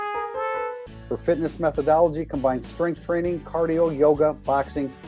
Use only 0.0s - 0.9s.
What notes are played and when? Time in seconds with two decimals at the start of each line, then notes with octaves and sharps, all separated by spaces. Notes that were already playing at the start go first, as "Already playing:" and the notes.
Already playing: G#4
0.14 A#4
0.34 A4 C5
0.54 B4